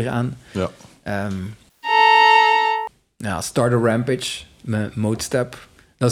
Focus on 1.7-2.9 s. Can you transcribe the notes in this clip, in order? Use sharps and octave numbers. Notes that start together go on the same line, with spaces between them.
A4 A#5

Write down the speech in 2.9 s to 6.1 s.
ja, Starter Rampage, mijn Modestep. Dat